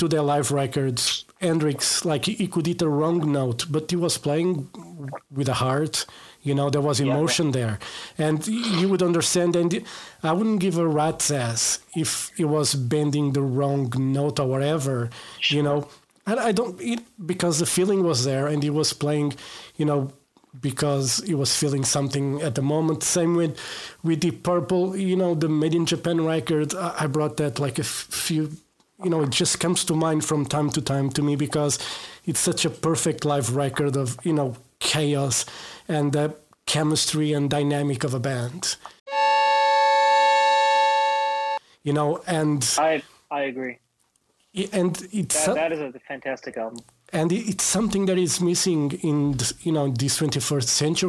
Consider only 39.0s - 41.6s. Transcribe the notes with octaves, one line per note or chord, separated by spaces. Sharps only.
C#5 A5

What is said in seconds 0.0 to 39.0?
to their live records. Hendrix, like he could hit a wrong note, but he was playing with a heart you know, there was emotion yeah. there, and you would understand. And I wouldn't give a rat's ass if he was bending the wrong note or whatever. Sure. You know, and I don't it, because the feeling was there, and he was playing, you know, because he was feeling something at the moment. Same with with the Purple, you know, the Made in Japan record. I brought that like a few, you know, it just comes to mind from time to time to me because it's such a perfect live record of you know chaos and the chemistry and dynamic of a band